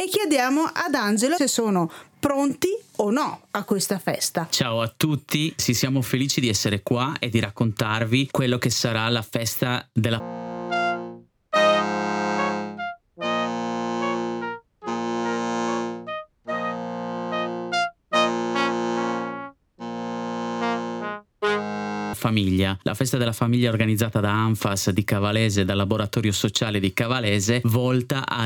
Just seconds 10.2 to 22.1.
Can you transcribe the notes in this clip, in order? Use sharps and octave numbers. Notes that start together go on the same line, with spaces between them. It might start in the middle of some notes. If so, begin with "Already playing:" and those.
Already playing: A#2 F3
F5
G#2 F3 D#5
C#5
F5
A#2 F3 D#5
C#5
A#4
A#2 F3 G#4
A#4
C#5
D#5
A#2 F3 D#5
D#5
F5
A#2 F3 D#5
C#4
C#4
A#2 F3
A#3
G#3
G#2 D#3 G#3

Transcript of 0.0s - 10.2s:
chiediamo ad Angelo se sono pronti o no a questa festa. Ciao a tutti, sì, siamo felici di essere qua e di raccontarvi quello che sarà la festa della